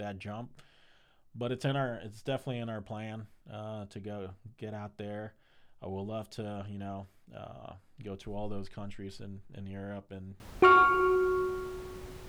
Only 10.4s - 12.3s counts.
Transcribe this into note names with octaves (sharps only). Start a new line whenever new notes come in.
F#4 C#6 F6